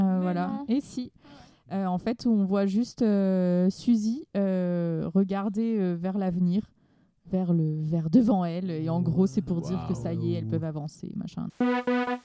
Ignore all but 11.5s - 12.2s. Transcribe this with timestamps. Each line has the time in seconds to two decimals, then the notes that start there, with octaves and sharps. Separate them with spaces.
11.60 B3
11.87 B3
12.07 B3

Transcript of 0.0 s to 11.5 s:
euh, voilà. Et si. En fait, on voit juste Suzy regarder vers l'avenir, vers le vers devant elle. Et en gros, c'est pour dire que ça y est, elles peuvent avancer, machin.